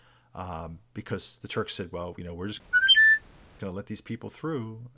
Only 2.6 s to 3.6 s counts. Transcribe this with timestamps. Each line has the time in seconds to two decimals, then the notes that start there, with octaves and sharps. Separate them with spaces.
2.73 F#6
2.80 G6
2.88 G7
2.95 A6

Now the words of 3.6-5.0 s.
going to let these people through.